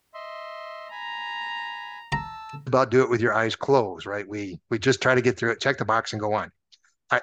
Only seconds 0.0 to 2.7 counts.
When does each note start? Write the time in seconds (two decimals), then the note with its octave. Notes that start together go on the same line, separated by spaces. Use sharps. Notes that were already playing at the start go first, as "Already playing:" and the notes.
0.14 D#5 E5 C6
0.91 G#5 A#5 B5
2.12 A5 A#5 E6